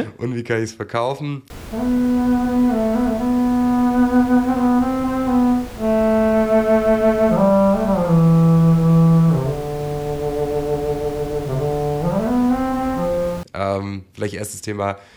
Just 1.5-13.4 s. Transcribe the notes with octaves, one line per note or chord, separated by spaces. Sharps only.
A3
B3
B3
A3
B3
A3
B3
C4
B3
C4
C4
B3
A3
F3
G3
A3
G3
F3
E3
E3
C3
D3
C3
D3
F3
G3
A3
B3
C4
C4
F3